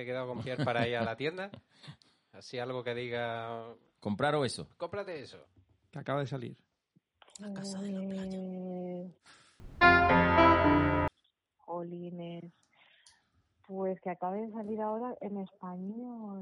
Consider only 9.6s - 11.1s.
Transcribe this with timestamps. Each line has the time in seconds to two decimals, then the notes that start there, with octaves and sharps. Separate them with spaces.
9.82 F1 F4
10.09 F2
10.37 F1 E4
10.64 D3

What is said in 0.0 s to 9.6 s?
He quedado con Pierre para ir a la tienda. Así algo que diga, ¿Comprar o eso? cómprate eso. que acaba de salir. La casa de la playa. Eh,